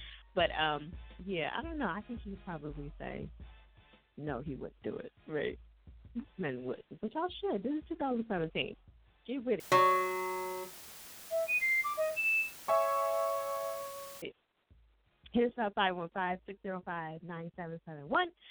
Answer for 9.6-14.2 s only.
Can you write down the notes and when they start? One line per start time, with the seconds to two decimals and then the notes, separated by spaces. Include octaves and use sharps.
9.72 F#3
11.31 E5
11.48 D#7
11.61 C7
11.84 D6
11.97 D#5
12.16 E7
12.68 C#5 E5 G#5 C#6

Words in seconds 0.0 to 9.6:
But um, yeah, I don't know. I think he'd probably say, no, he wouldn't do it. Right? Men would, but y'all should. This is 2017. Get with